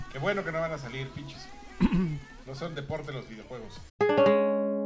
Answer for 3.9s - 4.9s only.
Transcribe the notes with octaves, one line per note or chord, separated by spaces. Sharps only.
G#4
D4
C#4
G#3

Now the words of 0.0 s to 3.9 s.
Qué bueno que no van a salir, pinches. no son deporte los videojuegos.